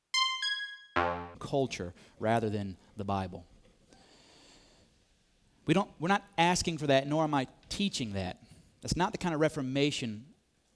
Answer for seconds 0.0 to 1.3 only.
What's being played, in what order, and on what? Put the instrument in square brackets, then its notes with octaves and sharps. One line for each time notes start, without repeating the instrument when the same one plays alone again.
[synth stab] C6
G#6
F2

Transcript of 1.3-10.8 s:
culture rather than the Bible. We don't, we're not asking for that, nor am I teaching that. That's not the kind of reformation